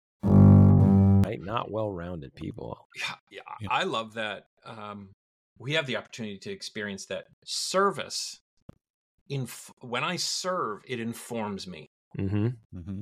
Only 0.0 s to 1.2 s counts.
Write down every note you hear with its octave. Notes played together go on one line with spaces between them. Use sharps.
G1
G2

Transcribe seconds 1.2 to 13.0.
Right. Not well rounded people. Yeah, yeah, Yeah. I love that. Um, we have the opportunity to experience that service. In when I serve, it informs me hmm Mhm.